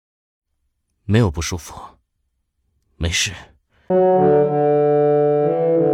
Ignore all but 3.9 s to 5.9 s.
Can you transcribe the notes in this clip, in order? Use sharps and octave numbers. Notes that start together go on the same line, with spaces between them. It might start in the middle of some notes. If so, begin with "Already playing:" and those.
Already playing: F#3
D3
D3
E3
D3